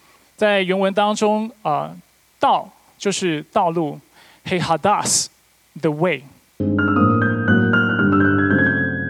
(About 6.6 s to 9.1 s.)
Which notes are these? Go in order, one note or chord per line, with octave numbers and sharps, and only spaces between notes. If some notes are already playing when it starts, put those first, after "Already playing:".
Already playing: G2 D#3 G#3 C4
F6
E6
A2 F3 A#3 D#6
G6
A2 F#3 A#3 F#6
F6
F#6
G2 D3 G3 F6
E6
G6
F#6
G#6
C#3 F#3 A3 C4 G6
G#6
G6